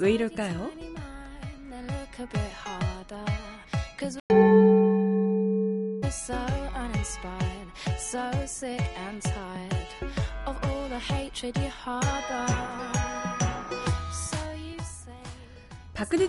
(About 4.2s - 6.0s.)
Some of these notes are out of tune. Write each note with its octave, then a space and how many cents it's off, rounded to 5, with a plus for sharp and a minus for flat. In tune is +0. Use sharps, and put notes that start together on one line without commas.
G3 -15 A4 +0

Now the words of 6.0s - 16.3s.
we're so uninspired, so sick and tired of all the hatred you harbor. 박근혜